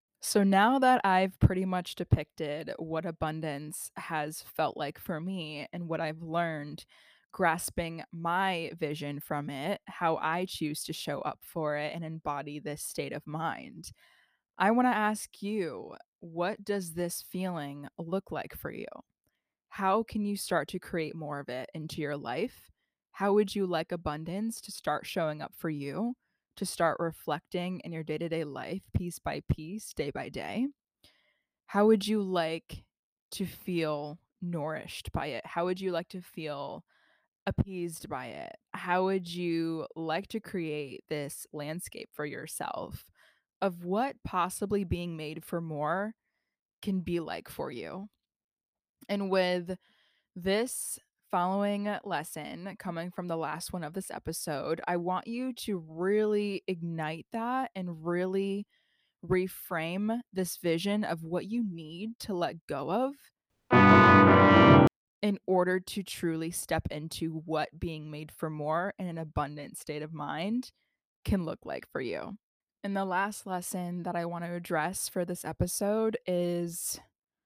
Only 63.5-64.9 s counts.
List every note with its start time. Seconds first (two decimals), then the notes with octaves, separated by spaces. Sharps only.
63.72 G2 B2 B3
63.90 F#2 A2
64.08 G2
64.27 F#2 G3
64.41 G2
64.54 F#2 A2
64.62 C3
64.68 B2 D3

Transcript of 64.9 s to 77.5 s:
in order to truly step into what being made for more in an abundant state of mind can look like for you. And the last lesson that I want to address for this episode is